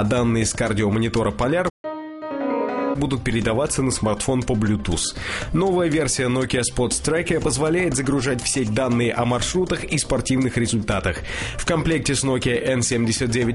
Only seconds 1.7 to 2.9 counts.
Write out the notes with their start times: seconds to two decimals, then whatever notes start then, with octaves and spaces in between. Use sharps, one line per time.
1.84 D#4
2.22 D#4
2.31 C#4
2.40 B3
2.50 A#3
2.59 G#3
2.69 B3
2.78 C#4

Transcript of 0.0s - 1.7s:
данные с кардиомонитора Polar